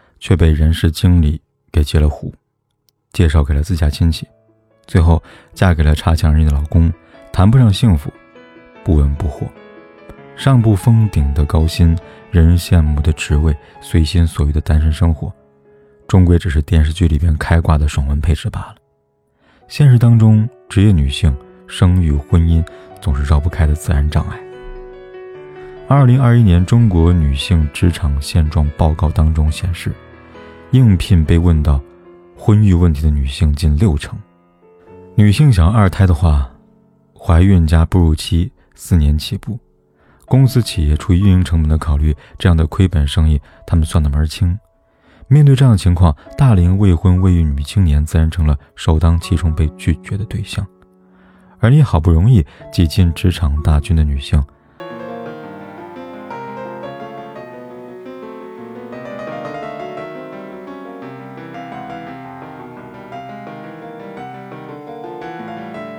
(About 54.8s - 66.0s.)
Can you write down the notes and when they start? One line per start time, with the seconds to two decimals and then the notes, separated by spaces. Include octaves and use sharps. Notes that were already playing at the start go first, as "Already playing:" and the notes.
Already playing: E3 F3 C#5
54.90 A#2
54.99 C5
55.08 A#3
55.26 D#3
55.43 G2
55.61 G3
55.78 F3
55.96 C4
56.13 G#3
56.30 C3 A#4
56.48 G#3
56.57 C5
56.65 F3
56.83 C#3 C#5
57.00 A3 F5
57.18 F3 F5
57.35 B2 D#5
57.53 B3
57.70 F#3
57.88 F#3
58.06 C4
58.23 A3
58.40 F#3
58.58 A#2
58.75 B3
58.92 C3 D#5
59.05 G#3 D5
59.19 D#5
59.27 D#3 F5
59.45 D3 D#5
59.54 F5
59.62 A3 E5
59.80 F#3 F5
59.97 D#3 E5
60.15 C4
60.33 G3
60.50 F#3
60.67 C#4
60.85 A#3
61.02 C3
61.19 G3
61.37 E3
61.54 C3 F5
61.72 C#2 F#5
61.90 E3 F5
62.07 C3
62.24 F2
62.42 D#3
62.59 B2
62.77 C2
62.94 G3
63.12 C3 F5
63.29 G#3
63.47 D#3
63.64 E3
63.82 A#3
64.00 G3
64.17 C3 F#5
64.34 G3
64.52 D#3
64.68 D3
64.87 A#3
65.04 F3
65.21 E3 F#5
65.39 A2
65.48 F5
65.57 G3
65.74 D3 E5